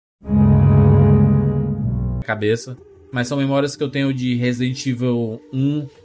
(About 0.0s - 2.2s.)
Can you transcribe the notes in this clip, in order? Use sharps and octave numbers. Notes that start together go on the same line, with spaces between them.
D2 G2 C#3 G#3 A#3
B1